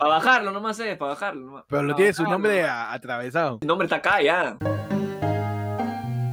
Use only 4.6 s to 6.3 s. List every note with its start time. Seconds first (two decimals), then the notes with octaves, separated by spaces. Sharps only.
4.61 G#2 D#3 C#5
4.90 D#3 G3
5.22 G#2 D#4 G#4 F5
5.78 A#3 G5
6.03 B2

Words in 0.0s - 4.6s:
Para bajarlo nomás es, para bajarlo nomás. Pero lo tiene su nombre atravesado. El nombre está acá ya.